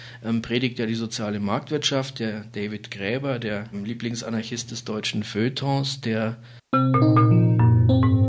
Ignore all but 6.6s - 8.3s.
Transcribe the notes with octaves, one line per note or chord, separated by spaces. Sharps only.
C3 C4
A#2
D#4
A#2
F3
F#2 A#2
C4
G#2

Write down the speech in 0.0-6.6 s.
ähm, predigt ja die soziale Marktwirtschaft. Der David Gräber, der Lieblingsanarchist des deutschen Feuilletons, der